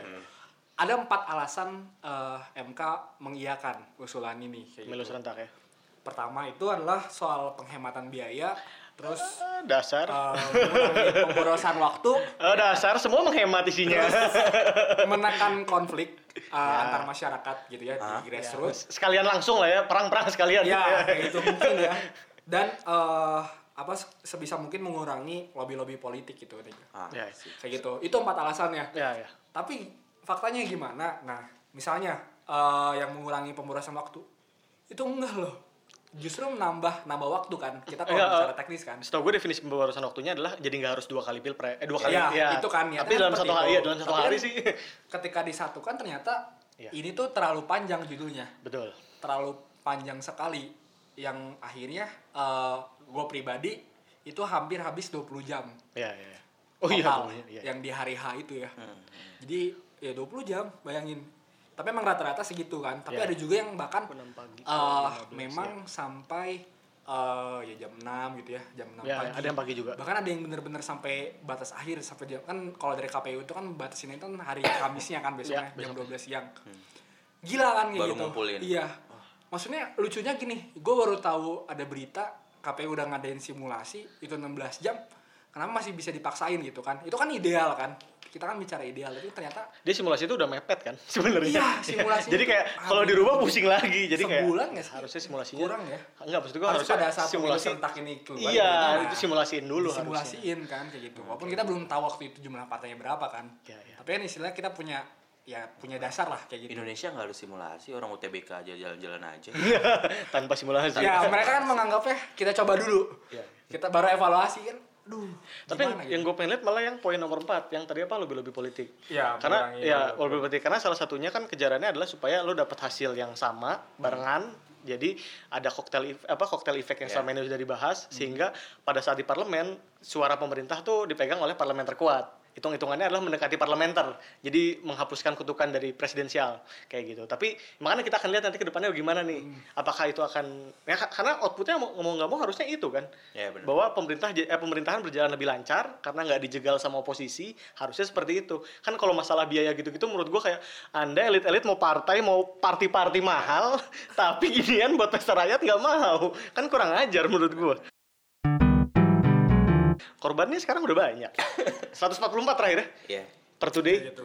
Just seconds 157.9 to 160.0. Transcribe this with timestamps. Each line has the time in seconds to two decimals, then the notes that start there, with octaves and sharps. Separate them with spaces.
158.45 D3
158.60 C#2 D#3 G3 B3
158.95 G#2 E3 F#3 G3
159.23 B2 D3 F3 G3
159.48 B1 B2 F#3 G#3
159.67 D#2 D3 E3 F3